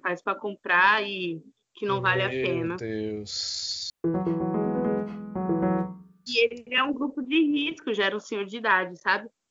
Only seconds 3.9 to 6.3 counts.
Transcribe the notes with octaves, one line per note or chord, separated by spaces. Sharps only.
E3
F#3
E3
F#3
G#3
B3
B3
G#3
F#3
E3
F#3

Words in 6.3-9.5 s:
E ele é um grupo de risco, já era um senhor de idade, sabe?